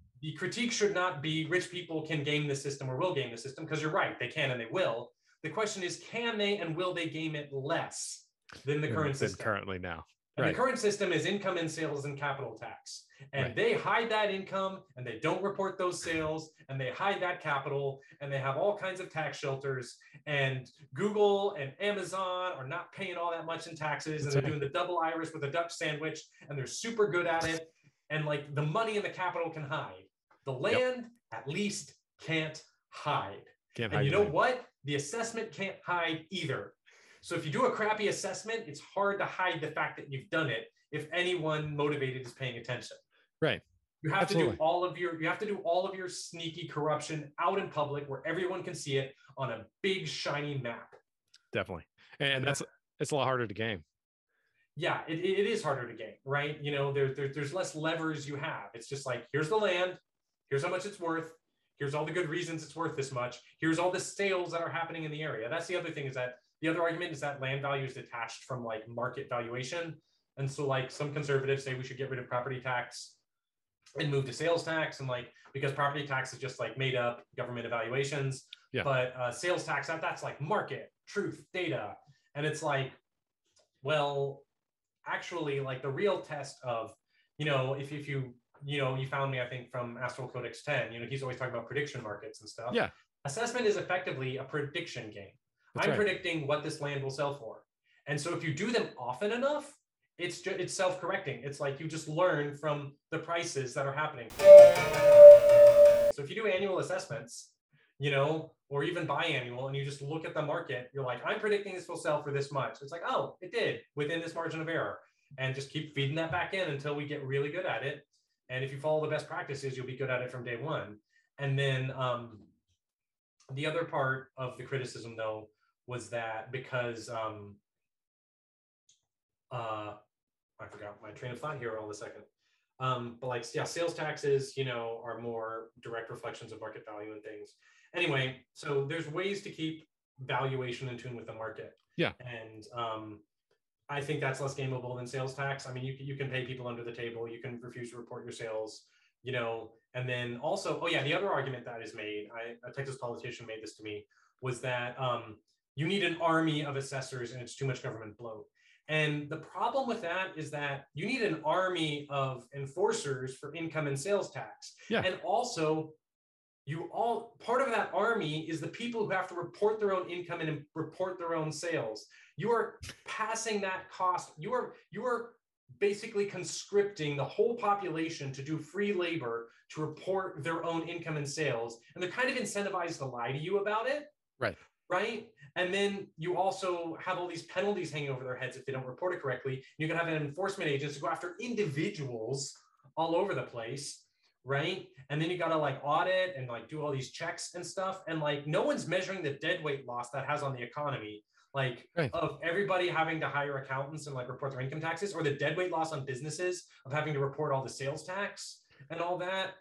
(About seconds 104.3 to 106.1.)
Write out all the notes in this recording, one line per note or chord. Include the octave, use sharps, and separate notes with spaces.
G3 A3 G4
F3 A3 F4
D#3 A3 D#4
D3 D#3 D#4
A#2
A#2
A#2
A#2
A#2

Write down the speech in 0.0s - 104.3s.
The critique should not be rich people can game the system or will game the system because you're right, they can and they will. The question is, can they and will they game it less than the current than system? Currently now. And right. the current system is income and sales and capital tax. And right. they hide that income and they don't report those sales and they hide that capital and they have all kinds of tax shelters. And Google and Amazon are not paying all that much in taxes and they're doing the double Irish with a Dutch sandwich and they're super good at it. And like the money and the capital can hide. The land yep. at least can't hide. Can't and hide you know what? The assessment can't hide either. So if you do a crappy assessment, it's hard to hide the fact that you've done it if anyone motivated is paying attention. Right. You have Absolutely. to do all of your you have to do all of your sneaky corruption out in public where everyone can see it on a big shiny map. Definitely. And that's it's a lot harder to game. Yeah, it, it is harder to game, right? You know, there, there, there's less levers you have. It's just like, here's the land, here's how much it's worth, here's all the good reasons it's worth this much, here's all the sales that are happening in the area. That's the other thing is that the other argument is that land value is detached from like market valuation. And so like some conservatives say we should get rid of property tax and move to sales tax and like because property tax is just like made up government evaluations. Yeah. But uh, sales tax that that's like market, truth, data. And it's like, well, actually like the real test of, you know, if, if you, you know, you found me, I think from Astral Codex 10, you know, he's always talking about prediction markets and stuff. Yeah. Assessment is effectively a prediction game. That's I'm right. predicting what this land will sell for. And so if you do them often enough, it's just it's self-correcting. It's like you just learn from the prices that are happening.